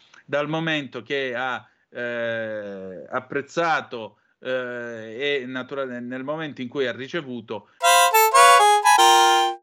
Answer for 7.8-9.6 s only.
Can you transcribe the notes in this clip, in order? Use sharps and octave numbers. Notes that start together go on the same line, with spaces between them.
C5 F5 B5
A4 A5
B4 C#5 F5
G#4
G#5 A5 B5
F4 A#4 G5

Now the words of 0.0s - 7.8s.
Dal momento che ha eh, apprezzato eh, e naturalmente nel momento in cui ha ricevuto